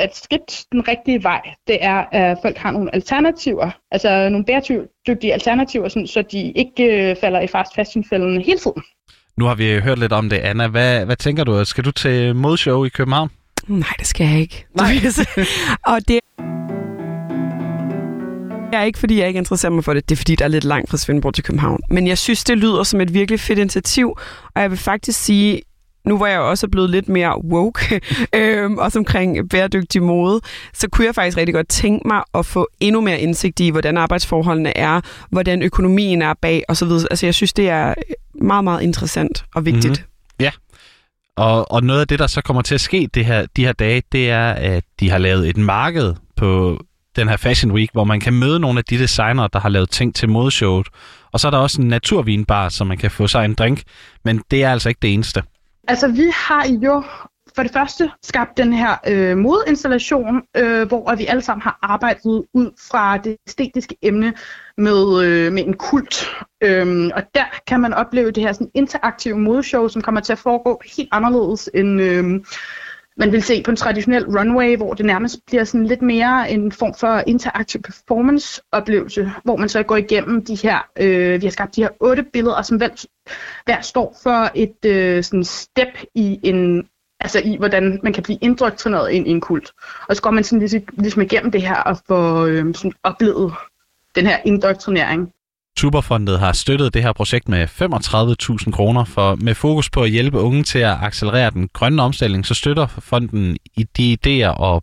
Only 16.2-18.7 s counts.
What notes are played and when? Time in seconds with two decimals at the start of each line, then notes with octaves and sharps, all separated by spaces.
16.38 B2 E3
16.69 A2 G3
16.99 E3
17.29 C3 E3
17.51 B2
17.59 A#2 E3
17.79 C3
17.89 B2 G3
18.20 F#3
18.50 A3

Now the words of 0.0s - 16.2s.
at skridt den rigtige vej, det er, at folk har nogle alternativer, altså nogle bæredygtige alternativer, sådan, så de ikke øh, falder i fast fashion-fælden hele tiden. Nu har vi hørt lidt om det, Anna. Hvad, hvad tænker du? Skal du til modshow i København? Nej, det skal jeg ikke. Nej. og det